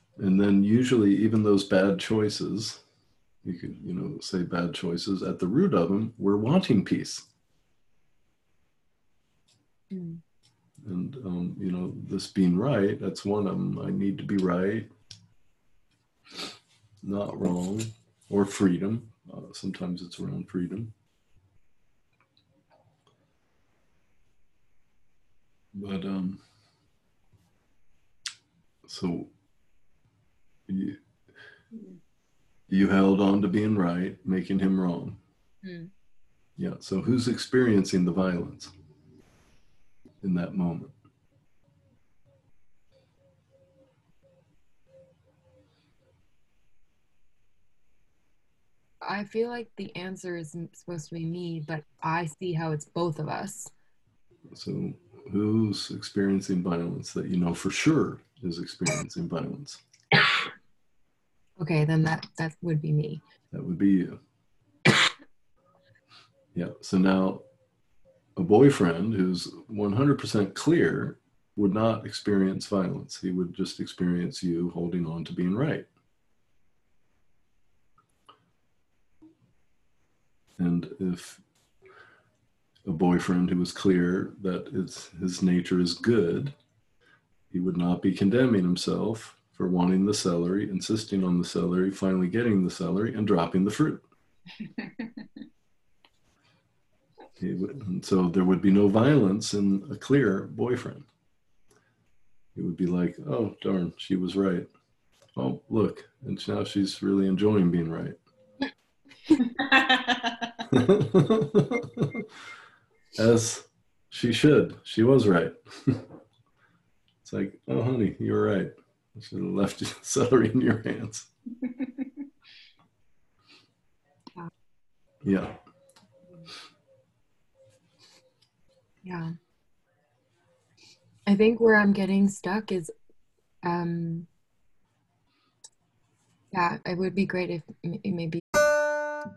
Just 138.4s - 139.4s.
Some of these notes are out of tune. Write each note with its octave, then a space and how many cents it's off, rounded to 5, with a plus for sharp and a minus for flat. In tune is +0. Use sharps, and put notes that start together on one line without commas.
D4 +20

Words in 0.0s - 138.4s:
And then usually, even those bad choices, you could, you know, say bad choices, at the root of them, we're wanting peace. Hmm. And, um, you know, this being right, that's one of them. I need to be right, not wrong, or freedom. Uh, sometimes it's around freedom. But, um, so you, you held on to being right, making him wrong. Hmm. Yeah. So who's experiencing the violence in that moment? I feel like the answer is supposed to be me, but I see how it's both of us. So who's experiencing violence that you know for sure is experiencing violence? Okay, then that that would be me. That would be you. Yeah. So now a boyfriend who's 100% clear would not experience violence. He would just experience you holding on to being right. And if a boyfriend who was clear that his nature is good, he would not be condemning himself for wanting the celery, insisting on the celery, finally getting the celery, and dropping the fruit. He would, and so there would be no violence in a clear boyfriend. It would be like, oh, darn, she was right. Oh, look, and now she's really enjoying being right. As she should. She was right. it's like, oh, honey, you were right. I should have left celery in your hands. Yeah. Yeah. I think where I'm getting stuck is um yeah, it would be great if maybe